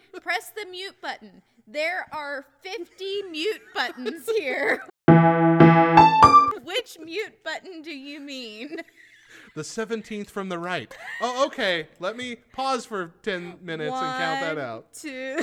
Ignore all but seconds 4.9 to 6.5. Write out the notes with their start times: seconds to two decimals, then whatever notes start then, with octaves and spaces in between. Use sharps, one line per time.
5.08 E3
5.60 E3
5.97 A5
6.23 D6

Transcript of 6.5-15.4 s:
Which mute button do you mean? The 17th from the right. Oh, okay. Let me pause for 10 minutes and count that out Two.